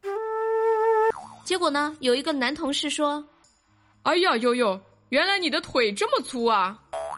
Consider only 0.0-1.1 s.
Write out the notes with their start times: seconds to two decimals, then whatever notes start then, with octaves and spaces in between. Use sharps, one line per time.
0.04 G4
0.16 A4